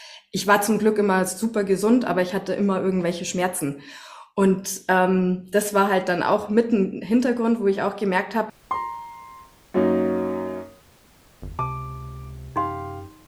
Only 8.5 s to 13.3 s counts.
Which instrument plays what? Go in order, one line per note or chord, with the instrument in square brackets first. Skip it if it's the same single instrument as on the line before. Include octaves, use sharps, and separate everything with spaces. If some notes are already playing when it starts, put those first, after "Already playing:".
[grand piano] A#5 C6
F#2 F#3 A#3 C#4 D#4
[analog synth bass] G1 [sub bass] E2
[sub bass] C#2 [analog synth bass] C3 [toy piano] A5 [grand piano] D6
[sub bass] F#2 [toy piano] D#4 C6 [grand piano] G4 F5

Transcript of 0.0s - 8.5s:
ich war zum Glück immer super gesund, aber ich hatte immer irgendwelche Schmerzen. Und ähm, das war halt dann auch mit ein Hintergrund, wo ich auch gemerkt habe,